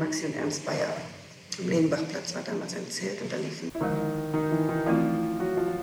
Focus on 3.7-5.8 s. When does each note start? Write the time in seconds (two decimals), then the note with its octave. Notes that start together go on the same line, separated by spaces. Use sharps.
3.75 E4
3.81 D3 D#3 F3 G#3 D#4
4.34 D#3 D#4
4.51 E3 E4
4.69 D#3 D#4
4.86 E3 F3 A3 C4 E4 F4
5.39 F#3 F#4
5.57 F3 F4
5.67 F4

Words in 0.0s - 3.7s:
Maxi und Ernst Bayer. Am Lehnbachplatz war damals ein Zelt und da liefen